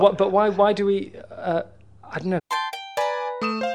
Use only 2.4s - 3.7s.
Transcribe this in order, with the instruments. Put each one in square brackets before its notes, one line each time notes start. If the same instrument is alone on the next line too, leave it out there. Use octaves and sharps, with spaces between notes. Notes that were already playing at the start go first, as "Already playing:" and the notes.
[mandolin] G5 A5 C6
G5
[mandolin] B4 A#5 [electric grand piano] D5 G#5
[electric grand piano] A3 D#6 E7
C5 F5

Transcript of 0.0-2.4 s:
why- but why why do we? Uh, I don't know.